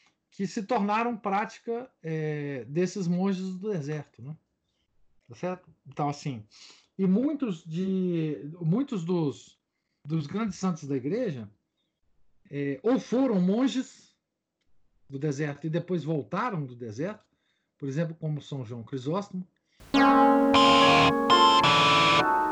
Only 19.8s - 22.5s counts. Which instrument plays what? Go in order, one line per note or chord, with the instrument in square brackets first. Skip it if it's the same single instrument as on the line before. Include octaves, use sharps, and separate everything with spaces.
[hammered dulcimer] G#3 A#3 C4 [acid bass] C#4
[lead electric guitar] D#2 F4
[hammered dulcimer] C#5
[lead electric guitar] D2 C5 [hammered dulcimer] E4 F4 A4
[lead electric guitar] D3 E3
[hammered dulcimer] D#4 F#4 A4